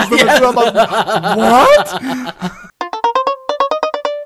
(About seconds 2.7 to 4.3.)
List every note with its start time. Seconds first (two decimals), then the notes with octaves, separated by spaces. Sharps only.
2.81 F4
2.93 A4
3.04 A#4
3.15 C5
3.27 C#5
3.49 D5
3.60 C#5
3.71 D#5
3.83 D#5
3.94 D5
4.05 D5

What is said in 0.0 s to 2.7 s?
Så man sidder bare what?